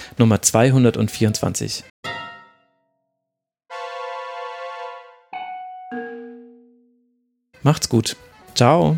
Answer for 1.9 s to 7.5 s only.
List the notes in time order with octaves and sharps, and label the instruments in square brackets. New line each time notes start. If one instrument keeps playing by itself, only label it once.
[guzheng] E5 F5 A#5
[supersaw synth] B4 C5 F5 A5 B5 C#6
[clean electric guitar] F#5
[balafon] B3 A#4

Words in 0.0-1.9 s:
Nummer 224.